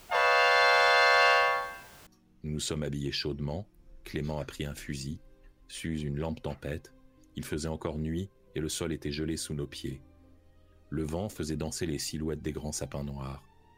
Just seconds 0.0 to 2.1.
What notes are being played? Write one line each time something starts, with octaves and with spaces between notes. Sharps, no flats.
B4 C#5 D#5 F5 G5 A5